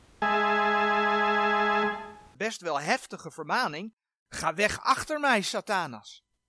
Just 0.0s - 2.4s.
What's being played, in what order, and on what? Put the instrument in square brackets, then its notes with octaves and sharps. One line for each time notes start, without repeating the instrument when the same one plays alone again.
[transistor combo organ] G#3 G#4 E5 G#5 A5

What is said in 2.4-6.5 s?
best wel heftige vermaning, ga weg achter mij, Satanas.